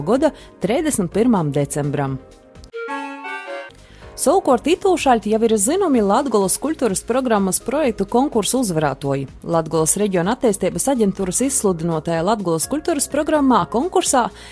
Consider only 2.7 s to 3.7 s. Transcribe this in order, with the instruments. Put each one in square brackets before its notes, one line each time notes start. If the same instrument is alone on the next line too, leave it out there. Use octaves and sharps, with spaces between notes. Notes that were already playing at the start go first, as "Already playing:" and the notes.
[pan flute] A#4
[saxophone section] C#4 [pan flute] A5
[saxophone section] G4 F#5
[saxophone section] D#4 F4 G4 [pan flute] C#5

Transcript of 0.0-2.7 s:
gada 31. decembram.